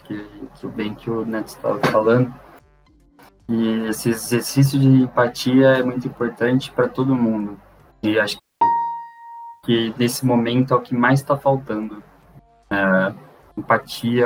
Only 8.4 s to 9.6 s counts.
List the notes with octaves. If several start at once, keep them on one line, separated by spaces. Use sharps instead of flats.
A#5